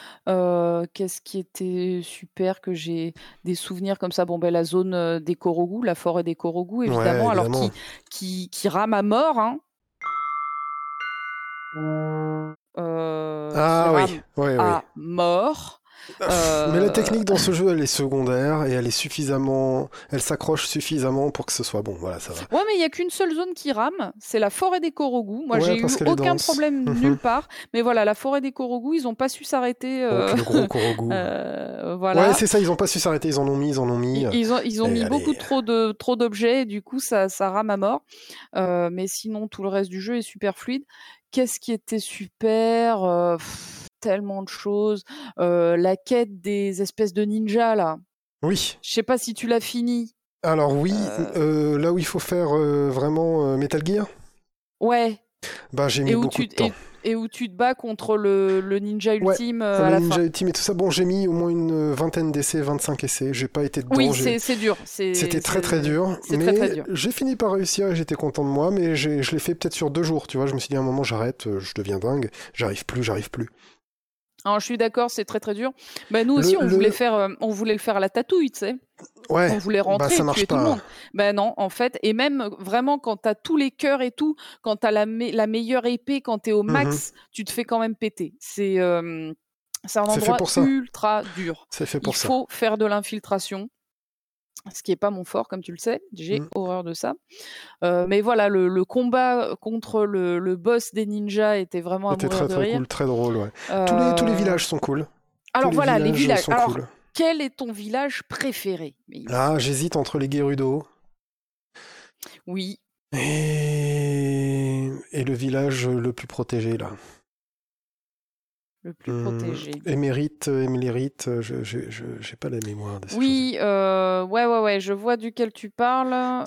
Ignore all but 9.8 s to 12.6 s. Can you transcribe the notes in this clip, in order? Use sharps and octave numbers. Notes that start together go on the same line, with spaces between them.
D6 E6 C7
F#6 C7 F7
D#3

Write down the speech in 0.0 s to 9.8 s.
Euh, Qu'est-ce qui était super que j'ai des souvenirs comme ça? Bon, ben la zone euh, des Korogu, la forêt des Korogu, évidemment, alors évidemment. qui, qui, qui rame à mort. Hein.